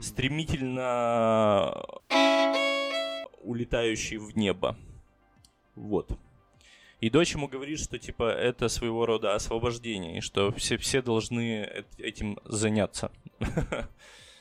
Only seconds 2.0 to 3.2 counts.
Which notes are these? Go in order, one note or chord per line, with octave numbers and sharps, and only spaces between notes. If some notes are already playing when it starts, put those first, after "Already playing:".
C#4 E4
C#5
E5